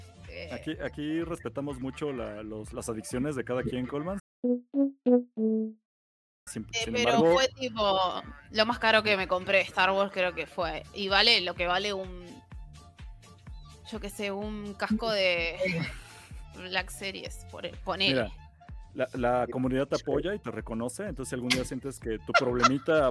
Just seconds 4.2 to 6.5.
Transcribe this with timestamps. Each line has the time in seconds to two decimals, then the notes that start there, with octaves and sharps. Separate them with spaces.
4.44 B3
4.75 C#4
5.06 B3
5.38 A3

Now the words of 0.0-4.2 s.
Aquí, aquí respetamos mucho las adicciones de cada quien, Coleman.